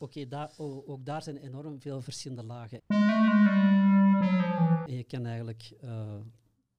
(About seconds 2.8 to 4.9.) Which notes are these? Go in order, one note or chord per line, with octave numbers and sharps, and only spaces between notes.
G#3
A3
G#3
G3
F#3
F3
E3